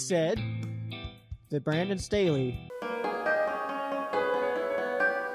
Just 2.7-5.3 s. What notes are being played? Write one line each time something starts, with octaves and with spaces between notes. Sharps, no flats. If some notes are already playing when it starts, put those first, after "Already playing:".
Already playing: B4
A#3
G#4
G4 D#5
C#4
C#4
C#4
G#4 B4
B3
C#5
E4
C#5
B3
G4